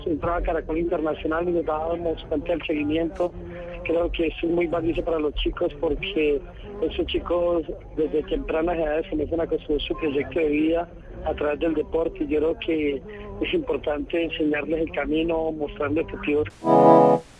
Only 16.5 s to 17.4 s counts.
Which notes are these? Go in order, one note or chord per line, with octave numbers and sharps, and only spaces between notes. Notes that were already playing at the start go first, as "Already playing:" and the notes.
C#3 E3 G#3 B3 E4
E4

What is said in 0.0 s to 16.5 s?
entraba Caracol Internacional y nos dábamos cuenta del seguimiento. Creo que es muy valioso para los chicos porque esos chicos desde tempranas edades comienzan a construir su proyecto de vida a través del deporte yo creo que es importante enseñarles el camino, mostrarles objetivos